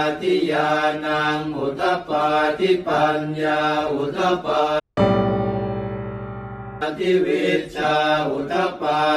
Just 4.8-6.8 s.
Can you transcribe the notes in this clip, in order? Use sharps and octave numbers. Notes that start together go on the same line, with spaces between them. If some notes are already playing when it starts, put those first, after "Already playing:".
B1 A2 G3 D5